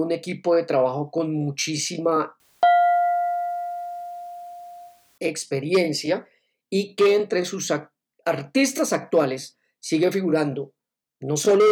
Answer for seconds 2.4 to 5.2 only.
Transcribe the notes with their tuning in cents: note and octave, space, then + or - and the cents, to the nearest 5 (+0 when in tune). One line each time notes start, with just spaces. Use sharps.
F5 +10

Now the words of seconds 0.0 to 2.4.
un equipo de trabajo con muchísima